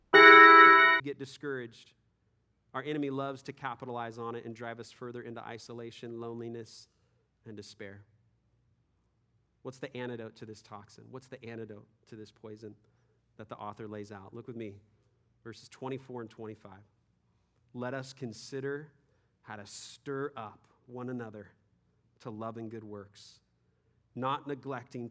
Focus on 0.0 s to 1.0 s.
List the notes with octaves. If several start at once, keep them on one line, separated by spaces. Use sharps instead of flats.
E4 G4 G#4 F#6 A#6 C#7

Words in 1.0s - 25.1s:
get discouraged, our enemy loves to capitalize on it and drive us further into isolation, loneliness, and despair. What's the antidote to this toxin? What's the antidote to this poison? that the author lays out. Look with me, verses 24 and 25. Let us consider how to stir up one another to love and good works, not neglecting